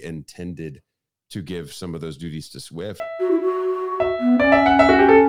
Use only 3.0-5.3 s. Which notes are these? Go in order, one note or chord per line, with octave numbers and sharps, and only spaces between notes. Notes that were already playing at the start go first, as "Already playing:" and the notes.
Already playing: E5
F#4
E4
F#4
E5
B3
C#4 D5
E5
F#5
E5
F#4
G4
A4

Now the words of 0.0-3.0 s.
intended to give some of those duties to Swift.